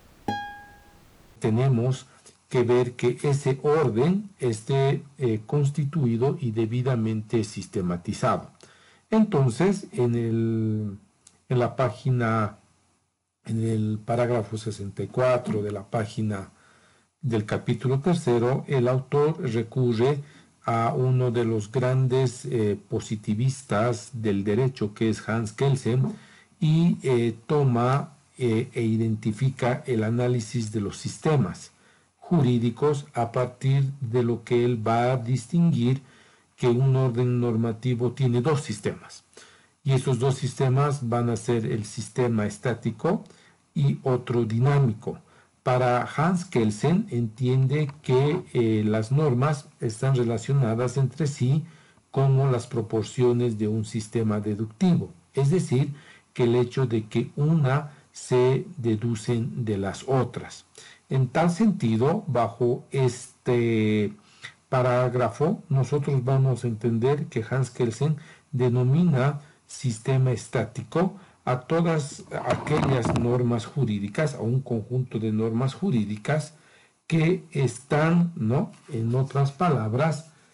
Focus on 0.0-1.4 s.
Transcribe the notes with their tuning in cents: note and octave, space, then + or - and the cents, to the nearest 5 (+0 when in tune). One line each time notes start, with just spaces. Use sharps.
G#5 -25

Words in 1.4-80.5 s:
tenemos que ver que ese orden esté eh, constituido y debidamente sistematizado. Entonces, en, el, en la página en el parágrafo 64 de la página del capítulo tercero, el autor recurre a uno de los grandes eh, positivistas del derecho, que es Hans Kelsen, y eh, toma eh, e identifica el análisis de los sistemas jurídicos a partir de lo que él va a distinguir que un orden normativo tiene dos sistemas. Y esos dos sistemas van a ser el sistema estático y otro dinámico. Para Hans Kelsen entiende que eh, las normas están relacionadas entre sí como las proporciones de un sistema deductivo, es decir, que el hecho de que una se deducen de las otras. En tal sentido, bajo este parágrafo, nosotros vamos a entender que Hans Kelsen denomina sistema estático a todas aquellas normas jurídicas, a un conjunto de normas jurídicas que están, ¿no? En otras palabras,